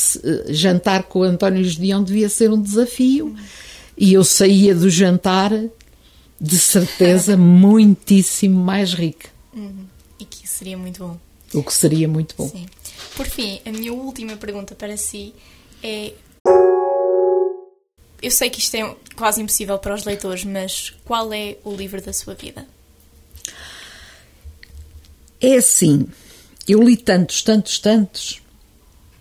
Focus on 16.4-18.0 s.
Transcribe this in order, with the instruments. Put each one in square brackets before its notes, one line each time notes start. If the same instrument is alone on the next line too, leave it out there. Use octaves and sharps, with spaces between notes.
[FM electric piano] F#4 G4 A#4 C#5 G#5